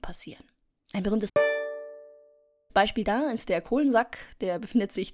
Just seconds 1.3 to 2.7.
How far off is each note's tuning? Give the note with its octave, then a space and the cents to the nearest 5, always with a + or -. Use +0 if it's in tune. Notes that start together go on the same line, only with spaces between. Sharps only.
A4 +35 D5 +0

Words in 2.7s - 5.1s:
Beispiel da ist der Kohlensack, der befindet sich